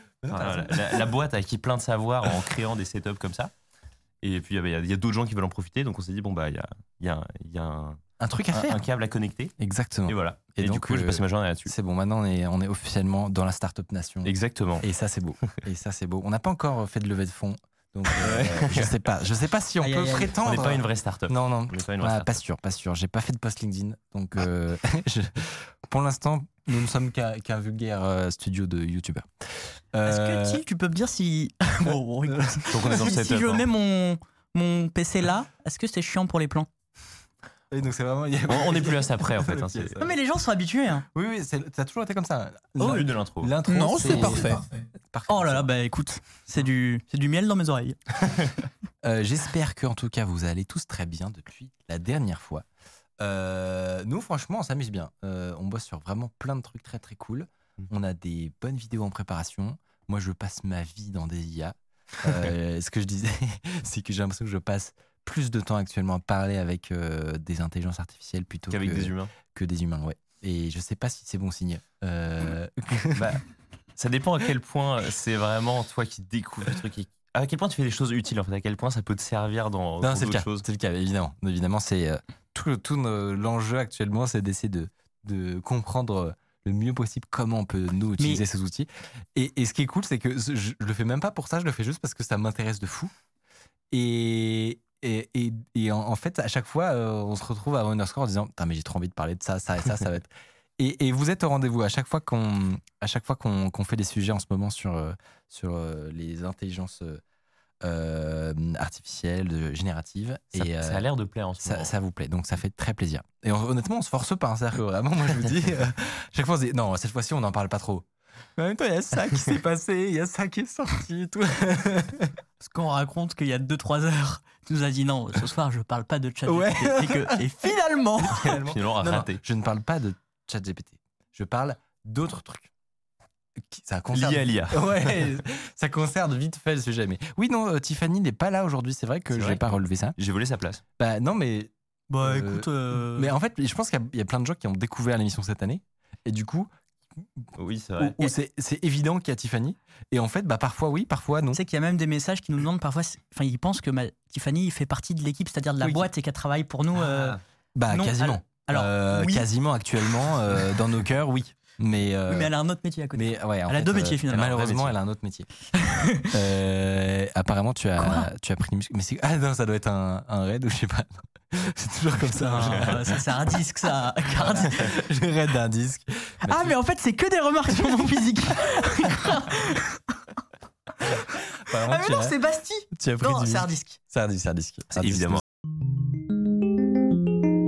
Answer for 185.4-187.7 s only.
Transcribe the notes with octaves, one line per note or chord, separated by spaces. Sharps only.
D#3
C3
D#3
D#4
G#3
G#3
G4
C4
C4
F3
G#4
D#4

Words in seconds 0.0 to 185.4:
enfin, la, la boîte a acquis plein de savoir en créant des setups comme ça. Et puis, il y a, il y a d'autres gens qui veulent en profiter, donc on s'est dit, bon, bah, il y a, il y a, il y a un, un truc à un- faire. un câble à connecter. Exactement. Et voilà. Et Et, donc, du coup, j'ai euh, passé ma journée là-dessus. C'est bon, maintenant on est, on est officiellement dans la Startup Nation. Exactement. Et ça, c'est beau. Et ça, c'est beau. On n'a pas encore fait de levée de fonds. Donc, euh, je sais pas. Je sais pas si on Aïe, peut aïe, prétendre. On n'est pas une vraie start-up. Non, non. On pas une Ah, pas sûr, pas sûr. J'ai pas fait de post LinkedIn. Donc, euh, je- pour l'instant, nous ne sommes qu'un vulgaire euh, studio de youtubeurs. Est-ce Euh, que Thiel, tu peux me dire si. bon, bon, écoute. Donc on est dans le si, je hein. mets mon, mon PC là, est-ce que c'est chiant pour les plans? Donc c'est vraiment. On- on n'est plus à ça près, en fait, hein, Non, mais les gens sont habitués. hein. Oui, oui, c'est- ça a toujours été comme ça. Au début de l'intro. Non, c'est parfait. parfait. Oh là là, bah écoute, c'est du, c'est du miel dans mes oreilles. Euh, J'espère que en tout cas vous allez tous très bien depuis la dernière fois. Euh, nous, franchement, on s'amuse bien. Euh, on bosse sur vraiment plein de trucs très très cool. Mhm. On a des bonnes vidéos en préparation. Moi, je passe ma vie dans des IA. Euh, ce que je disais, c'est que j'ai l'impression que je passe plus de temps actuellement à parler avec des intelligences artificielles plutôt Qu'avec que des humains. que des humains. Ouais. Et je sais pas si c'est bon signe. Bah, ça dépend à quel point c'est vraiment toi qui découvres le truc. et- À quel point tu fais des choses utiles, en fait. À quel point ça peut te servir dans, Non, c'est le d'autres cas. choses. C'est le cas, évidemment. Évidemment, c'est tout, tout l'enjeu actuellement, c'est d'essayer de, de comprendre le mieux possible comment on peut nous utiliser ces outils. Et, et ce qui est cool, c'est que je, je le fais même pas pour ça, je le fais juste parce que ça m'intéresse de fou. Et, et, et, et en, en fait, à chaque fois, euh, on se retrouve à Underscore en disant Putain, mais j'ai trop envie de parler de ça, ça et ça, ça va être. Et, et vous êtes au rendez-vous à chaque fois qu'on fait des sujets en ce moment sur euh, sur euh, les intelligences euh, euh, artificielles euh, génératives Ça, et euh, ça a l'air de plaire en ce ça, moment. ça vous plaît, donc ça fait très plaisir. Et on- honnêtement, on se force pas. hein. C'est-à-dire que vraiment, moi, je vous dis, euh, chaque fois, on se dit, non, cette fois-ci, on n'en parle pas trop. Mais en même temps, il y a ça qui s'est passé, il y a ça qui est sorti et tout. Parce qu'on raconte qu'il y a 2-3 heures, tu nous as dit non, ce soir je parle pas de chat. Ouais. Et, que, et finalement, Finalement, Non, non, raté. je ne parle pas de ChatGPT. Je parle d'autres trucs. Ça concerne. Lié à l'IA. Ouais, ça concerne vite fait le sujet. Mais oui, non, euh, Tiffany n'est pas là aujourd'hui. C'est vrai que C'est n'ai pas relevé ça. J'ai volé sa place. Bah non, mais bah Euh, écoute, euh, mais en fait, je pense qu'il y a- il y, a plein de gens qui ont découvert l'émission cette année. Et du coup, Oui, c'est vrai. c'est c'est évident qu'il y a Tiffany. Et en fait, bah parfois oui, parfois non. tu sais qu'il y a même des messages qui nous demandent parfois, c'est- enfin ils pensent que ma- Tiffany fait partie de l'équipe, c'est-à-dire de la Oui. boîte et qu'elle travaille pour nous. euh, Bah non, quasiment. alors, Euh, oui. Quasiment actuellement euh, dans nos cœurs, oui. Mais euh, oui, mais elle a un autre métier à côté. Mais ouais, Elle a fait, deux métiers, finalement. Malheureusement, elle a un autre métier. Euh, apparemment, tu as, Quoi? tu as pris une muscu. Mais c'est ah non, ça doit être un, un raid ou je sais pas. C'est toujours comme ça. Ah, ça c'est un disque ça. Le raid d'un disque. ah mais en fait c'est que des remarques sur mon physique. Apparemment, Ah mais non c'est Bastille. tu as pris Non c'est un disque. disque. C'est Un disque évidemment.